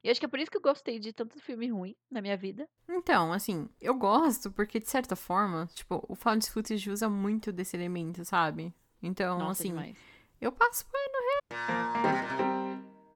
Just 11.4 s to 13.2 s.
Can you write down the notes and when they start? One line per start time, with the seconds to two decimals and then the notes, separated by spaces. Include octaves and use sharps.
11.51 A#2
11.68 F3 A#3
11.95 A#3
12.04 D#3 G3 C4
12.12 C3
12.22 A#2
12.30 C3
12.39 G3 C4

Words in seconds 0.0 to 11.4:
E acho que é por isso que eu gostei de tanto filme ruim na minha vida. Então, assim, eu gosto porque, de certa forma, tipo, o found footage usa muito desse elemento, sabe? Então, Nossa, assim, demais. eu passo pano